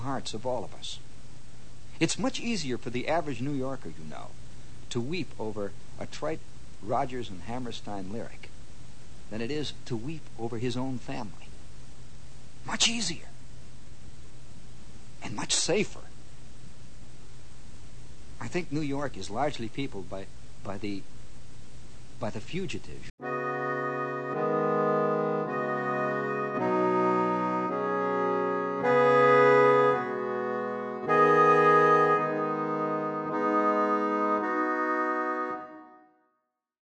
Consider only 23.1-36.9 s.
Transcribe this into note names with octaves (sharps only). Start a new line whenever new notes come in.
C#3 B3 F#4 D#5
D#3 G#3 B3
C#3 G#3 B3 F#4 D#5
B2 F#3 D#4
B2 F#3 C#4 G#4
C#3 B3 G#4 B4
B2 G#3 B3 F#4
D#3 B3 G#4 D#5
D#3 G#3 B3 D#4
G#3 B3 D#4
B3 D#4 F#4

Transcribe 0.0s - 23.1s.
hearts of all of us. It's much easier for the average New Yorker, you know, to weep over a trite Rodgers and Hammerstein lyric than it is to weep over his own family. Much easier. And much safer. I think New York is largely peopled by, by the by the fugitives,